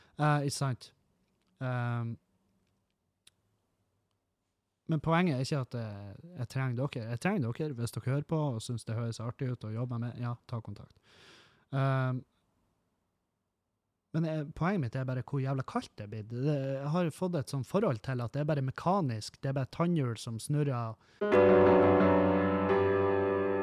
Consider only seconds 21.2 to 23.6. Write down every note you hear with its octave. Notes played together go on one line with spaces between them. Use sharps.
G#3
G2 G3 D4 F#4 B4 D5
F#2 F#3
F#2 F#3
F#2 F#3
F#2 F#3
G2 G3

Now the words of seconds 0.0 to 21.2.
Uh, ikke sant? Um, men poenget er ikke at jeg, jeg, trenger dere. Jeg trenger dere hvis dere hører på og syns det høres artig ut å jobbe med. Ja, ta kontakt. Um, men jeg, eh, poenget mitt er bare hvor jævla kaldt det er blitt. Jeg har fått et sånt forhold til at det er bare mekanisk. Det er bare tannhjul som snurrer,